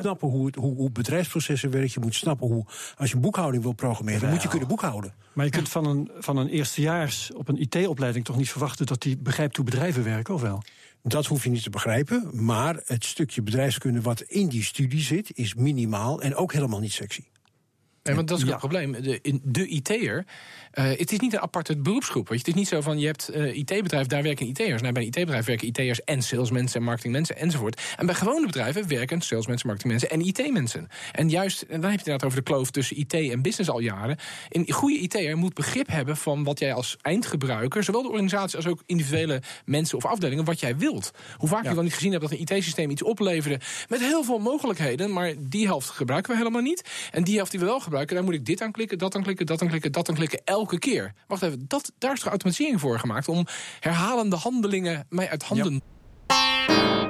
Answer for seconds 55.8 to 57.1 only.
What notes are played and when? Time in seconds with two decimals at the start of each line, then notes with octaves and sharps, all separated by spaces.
56.30 C4 A5 C#6
56.68 C#2 A2 G3 D#4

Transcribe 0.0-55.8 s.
snappen hoe, het, hoe, hoe bedrijfsprocessen werken. Je moet snappen hoe, als je boekhouding wil programmeren, dan moet je kunnen boekhouden. Maar je kunt van een, van een eerstejaars op een IT-opleiding toch niet verwachten dat die begrijpt hoe bedrijven werken, of wel? Dat hoef je niet te begrijpen. Maar het stukje bedrijfskunde wat in die studie zit, is minimaal en ook helemaal niet sexy. Nee, want dat is ja. het probleem. De, de IT'er, uh, het is niet een aparte beroepsgroep. Weet je. Het is niet zo van, je hebt uh, IT-bedrijf, daar werken IT'ers. Nou, bij een IT-bedrijf werken IT'ers en salesmensen en marketingmensen enzovoort. En bij gewone bedrijven werken salesmensen, marketingmensen en IT-mensen. En juist, en dan heb je het inderdaad over de kloof tussen IT en business al jaren. Een goede IT'er moet begrip hebben van wat jij als eindgebruiker, zowel de organisatie als ook individuele mensen of afdelingen, wat jij wilt. Hoe vaak ja. je wel niet gezien hebt dat een IT-systeem iets opleverde met heel veel mogelijkheden, maar die helft gebruiken we helemaal niet. En die helft die we wel gebruiken, daar moet ik dit aan klikken, dat aan klikken, dat aan klikken, dat aan klikken, elke keer. Wacht even, dat, daar is toch automatisering voor gemaakt om herhalende handelingen mij uit handen ja.